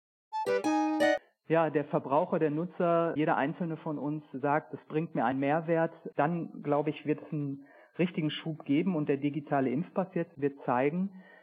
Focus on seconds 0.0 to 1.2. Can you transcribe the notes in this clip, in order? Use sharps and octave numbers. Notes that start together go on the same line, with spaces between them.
A5
G3 G4 B4
D#4 G#5
D5 D#5 F#5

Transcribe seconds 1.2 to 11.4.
ja, der Verbraucher, der Nutzer, jeder einzelne von uns sagt, es bringt mir einen Mehrwert, dann glaube ich, wird es einen richtigen Schub geben und der digitale Impfpass jetzt wird zeigen,